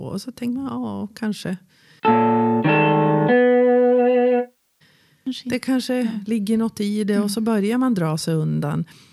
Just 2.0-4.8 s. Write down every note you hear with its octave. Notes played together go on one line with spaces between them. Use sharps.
A#2 A4
D#3 G3 G#3 A4
B3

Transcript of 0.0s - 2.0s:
Och så tänker man, ja, kanske.